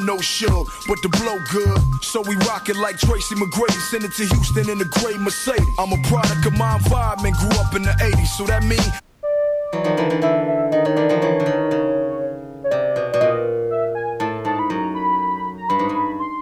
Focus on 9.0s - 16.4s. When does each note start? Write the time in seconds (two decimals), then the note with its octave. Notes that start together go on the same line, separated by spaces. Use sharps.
9.23 D5
9.73 E3 F#3
9.84 D#3 F3
9.97 D3 E3
10.10 D3 E3
10.22 D3 E3 E5
10.47 E5
10.72 D#3 D#5
10.85 D#3 C#5
10.97 D3 E3 D5
11.09 D#3 F3
11.21 D3 E3 C#5
11.40 D3
11.46 D#3
11.71 C#3
12.64 C#5
12.71 C3 D5
12.96 B2
13.12 B2 D5
13.21 A#2 D#5
13.71 E5
13.95 G#5
14.20 A2 A5
14.45 G#2 A5
14.59 B5
14.70 F#2 A#5
14.94 B5
15.58 A#5
15.69 G2 B5
15.79 G#2
15.89 G2
15.95 B5
16.19 C6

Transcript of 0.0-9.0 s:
no should, but the blow good. So we rock it like Tracy McGrady, send it to Houston in a gray Mercedes. I'm a product of my environment, grew up in the 80s, so that mean